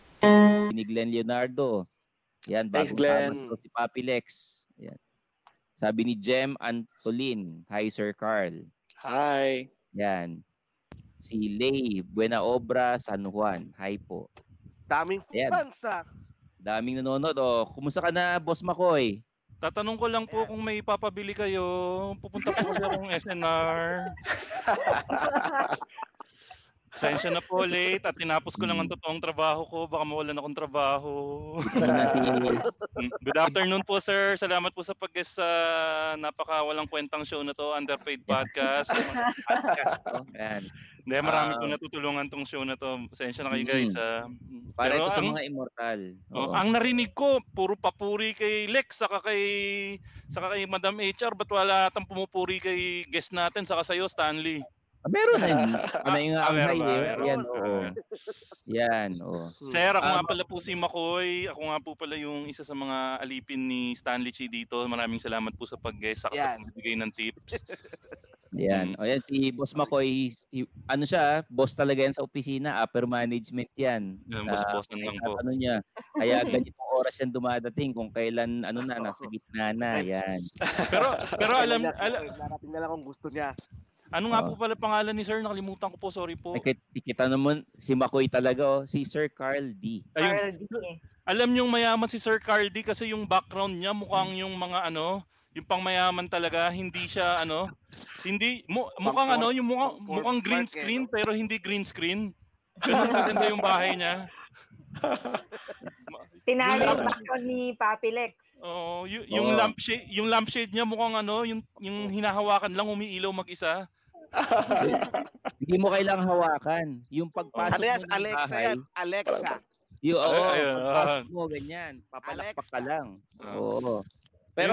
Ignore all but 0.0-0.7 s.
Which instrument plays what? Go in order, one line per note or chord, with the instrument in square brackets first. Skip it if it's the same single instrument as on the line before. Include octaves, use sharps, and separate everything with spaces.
[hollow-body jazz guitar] G#3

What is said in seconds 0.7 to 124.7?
ni Glenn Leonardo. Ayan, Thanks, bagong Glenn. tamas si Papi Lex. Ayan. Sabi ni Jem Antolin, hi Sir Carl. Hi. Yan. Si Lay Buena Obra San Juan. Hi po. Daming Ayan. fans ah. Daming nanonood. Oh, kumusta ka na, Boss Makoy? Tatanong ko lang po kung may papabili kayo. Pupunta po kasi akong SNR. Sensya na po late at tinapos ko lang ang totoong trabaho ko. Baka mawalan akong trabaho. Good afternoon po sir. Salamat po sa pag-guest sa napaka walang kwentang show na to, Underpaid Podcast. Oh, Yan. Hindi, marami Ah. po natutulungan tong show na to. Sensya na kayo guys. ah. Para Pero ito sa ang- mga immortal. Oh, ang narinig ko, puro papuri kay Lex, saka kay, saka kay Madam HR. Ba't wala atang pumupuri kay guest natin, saka sa'yo, Stanley? Ah, meron na yun. Ano yung Ah, ang high ba? eh. Yan, oo. Yan, oo. Sir, ako Um, nga pala po si Makoy. Ako nga po pala yung isa sa mga alipin ni Stanley Chi dito. Maraming salamat po sa pag-guest, saka sa pagbigay ng tips. Yan. O yan, si Boss Makoy, he- ano siya, boss talaga yan sa opisina, upper management yan. Yan, Na boss-bossan lang po. Ano niya, kaya ganitong oras yan dumadating kung kailan, ano na, nasa gitna na, yan. Pero, pero alam, Kailan niya- alam, Darating na lang kung gusto niya. Ano nga po pala pangalan ni Sir? Nakalimutan ko po, sorry po. Ikita naman, si Makoy talaga, oh, si Sir Carl D. Ayun, Carl D. alam niyong mayaman si Sir Carl D kasi yung background niya mukhang yung mga ano, yung pang mayaman talaga, hindi siya ano, hindi mu, mukhang ano, yung mukhang, pang- mukhang green eh, screen no? pero hindi green screen. Ganun maganda yung bahay niya. Tinalo Yung- yung background ni Papi Lex. Oo, y- yung Oo. lampshade, yung lampshade niya mukhang ano, yung yung hinahawakan lang umiilaw mag-isa. Hindi mo kailangang hawakan. Yung pagpasok Ano yan? mo ng Alexa bahay, yan. Alexa. yung, oo, ayun. pagpasok mo, ganyan. Papalakpak ka lang. Ah. Oo. Pero